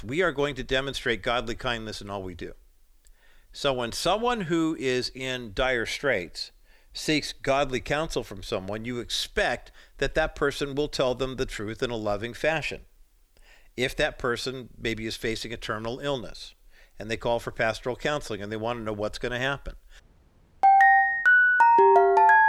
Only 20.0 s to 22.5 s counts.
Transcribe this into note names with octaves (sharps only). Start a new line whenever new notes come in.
G5
A#6
F#6
A#5
G4
F5
A5
G#6